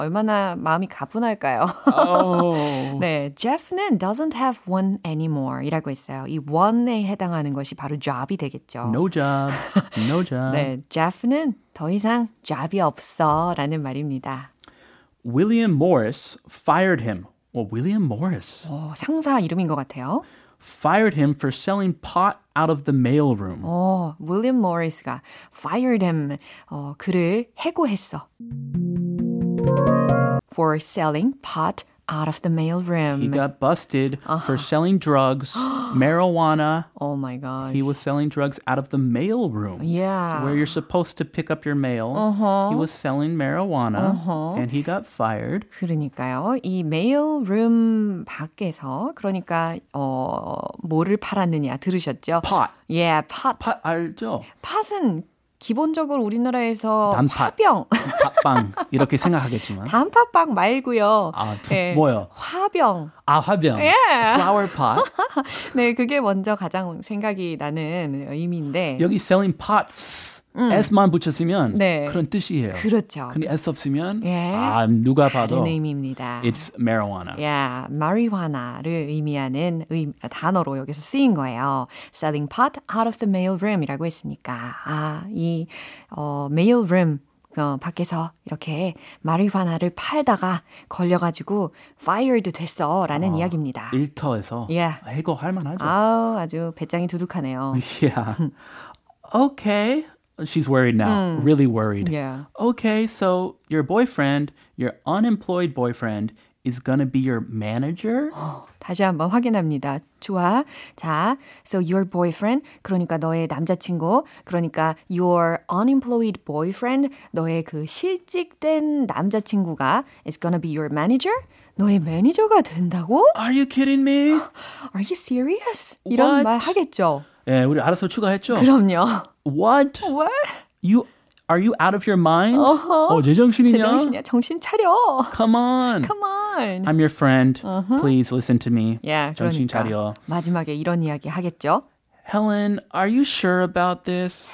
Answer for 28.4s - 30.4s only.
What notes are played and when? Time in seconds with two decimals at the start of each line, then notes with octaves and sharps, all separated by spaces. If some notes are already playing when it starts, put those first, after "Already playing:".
Already playing: A#3
28.51 C#3
28.74 F3
28.96 F3
29.19 A#3
29.41 F3
29.58 A#4
29.64 C#3 C5
29.77 C#5
29.87 A#3 C5 D#5
30.09 C3 C#5 F5